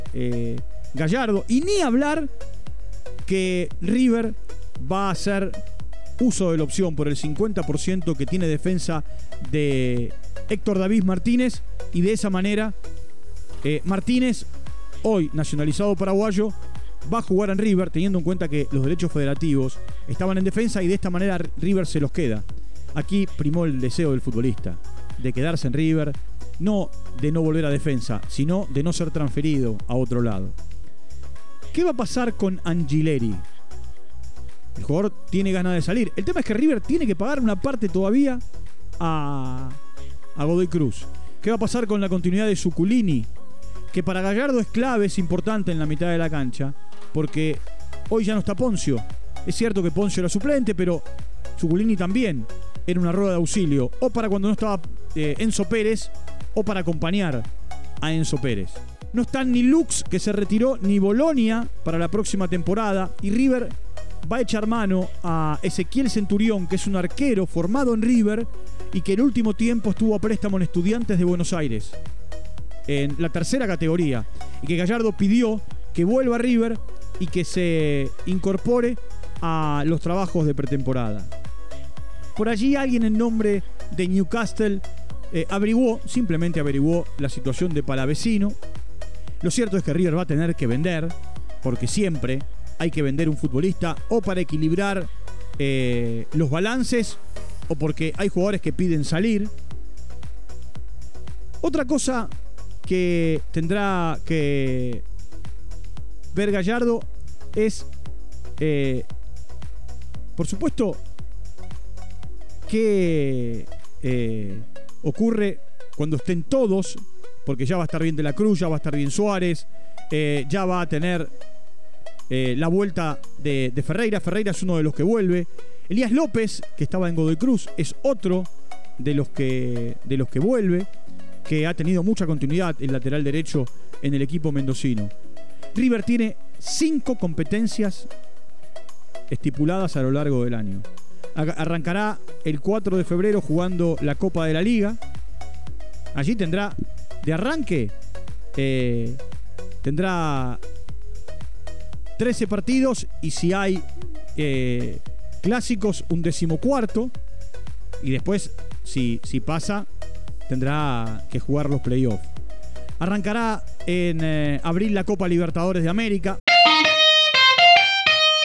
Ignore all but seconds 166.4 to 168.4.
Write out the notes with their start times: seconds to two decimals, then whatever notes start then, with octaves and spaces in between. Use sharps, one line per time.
166.48 F5
166.66 D#4
166.85 D#5
167.35 C5
167.59 F5
167.77 G5
168.07 D#5